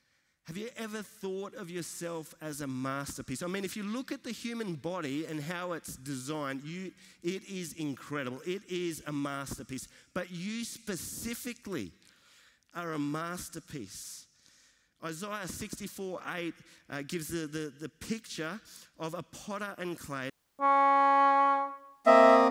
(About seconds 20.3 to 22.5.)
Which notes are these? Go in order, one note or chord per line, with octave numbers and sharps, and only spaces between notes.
C#4
A#3 C4 D#5 E5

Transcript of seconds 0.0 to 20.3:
Have you ever thought of yourself as a masterpiece? I mean, if you look at the human body and how it's designed, you, it is incredible. It is a masterpiece. But you specifically are a masterpiece. Isaiah 64 8 uh, gives the, the, the picture of a potter and clay.